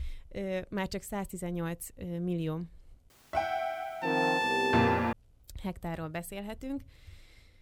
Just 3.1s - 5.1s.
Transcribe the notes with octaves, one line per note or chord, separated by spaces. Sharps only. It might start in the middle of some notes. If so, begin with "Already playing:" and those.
E5 F#5 G5
D#3 F3 C4 A5
C2 B3 G4
F2 A#2 A#3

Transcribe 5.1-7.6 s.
hektárról beszélhetünk,